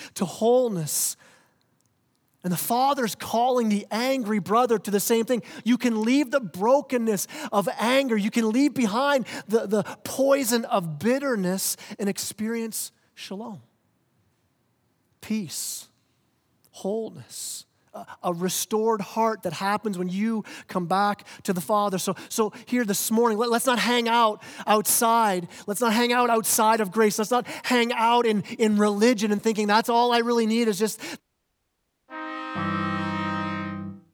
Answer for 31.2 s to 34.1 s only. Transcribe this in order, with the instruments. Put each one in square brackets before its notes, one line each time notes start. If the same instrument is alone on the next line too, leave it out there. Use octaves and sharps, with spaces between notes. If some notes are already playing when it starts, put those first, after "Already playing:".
[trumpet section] C4 D#4
[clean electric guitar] G2 E3